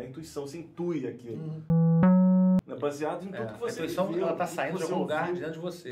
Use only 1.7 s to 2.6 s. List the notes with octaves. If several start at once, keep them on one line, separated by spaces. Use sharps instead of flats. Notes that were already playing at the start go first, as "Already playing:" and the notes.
Already playing: E3
F#3